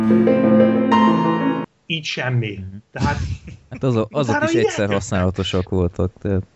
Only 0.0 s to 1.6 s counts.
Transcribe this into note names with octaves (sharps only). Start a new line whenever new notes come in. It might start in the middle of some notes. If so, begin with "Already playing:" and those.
Already playing: A2
F3
C4
A2
C4
C4
A3 A#5 C6
E3
E3
C#4